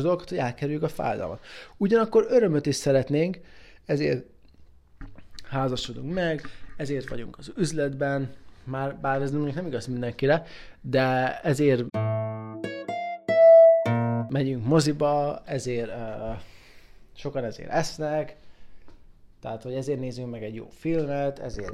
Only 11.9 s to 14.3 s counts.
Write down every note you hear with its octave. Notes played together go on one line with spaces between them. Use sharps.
A2
C#5
F5
E5
A#2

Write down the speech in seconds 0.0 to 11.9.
dolgokat, hogy elkerüljük a fájdalmat. Ugyanakkor örömöt is szeretnénk, ezért házasodunk meg, ezért vagyunk az üzletben, már bár ez nem, nem igaz mindenkire, de ezért